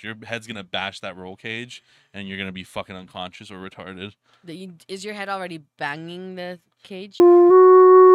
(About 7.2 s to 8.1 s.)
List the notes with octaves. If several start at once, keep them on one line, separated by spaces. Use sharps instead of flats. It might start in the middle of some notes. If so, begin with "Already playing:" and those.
Already playing: F4
F#4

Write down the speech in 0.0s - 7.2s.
Your head's gonna bash that roll cage, and you're gonna be fucking unconscious or retarded. Is your head already banging the cage?